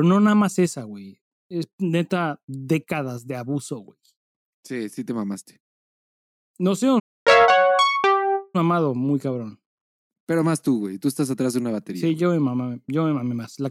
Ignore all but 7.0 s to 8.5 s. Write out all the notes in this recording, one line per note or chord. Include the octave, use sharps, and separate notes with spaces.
A#4 C#5 E5 F5
C#5 F#5
C#6
G4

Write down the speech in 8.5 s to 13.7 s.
mamado, muy cabrón. Pero más tú, güey. Tú estás atrás de una batería. Sí, yo me mamé, yo me mamé más. La